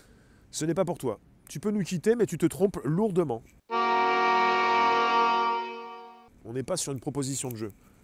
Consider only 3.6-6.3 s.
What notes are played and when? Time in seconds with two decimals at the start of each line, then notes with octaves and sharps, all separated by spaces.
3.72 A#3 F#4 A#4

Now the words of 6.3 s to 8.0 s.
On n'est pas sur une proposition de jeu.